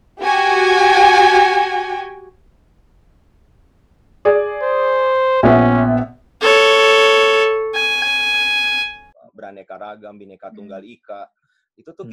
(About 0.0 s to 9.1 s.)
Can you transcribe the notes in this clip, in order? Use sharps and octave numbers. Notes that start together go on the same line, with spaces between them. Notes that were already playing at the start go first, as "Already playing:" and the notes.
F#4 G4 G5 G#5
G#4 D5
C5
A#1 B3 C#4 E5
A4 C#5
G#5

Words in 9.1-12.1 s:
beraneka ragam bineka hmm. tunggal ika itu tuh hmm.